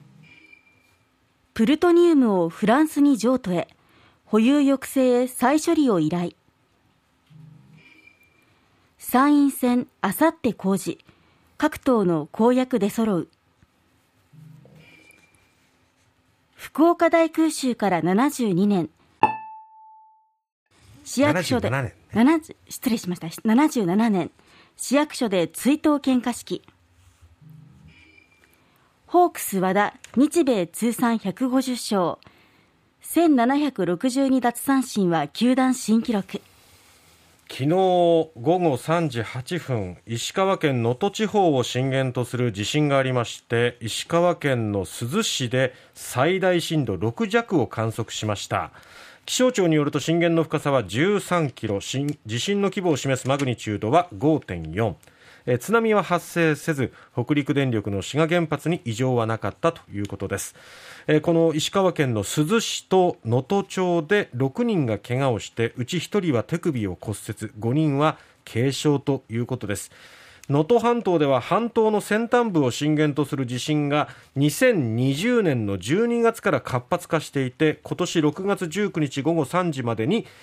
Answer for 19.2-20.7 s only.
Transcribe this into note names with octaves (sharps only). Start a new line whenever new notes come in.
A5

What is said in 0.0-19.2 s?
プルトニウムをフランスに譲渡へ。保有抑制へ再処理を依頼。参院選あさって公示。各党の公約出揃う。福岡大空襲から72年。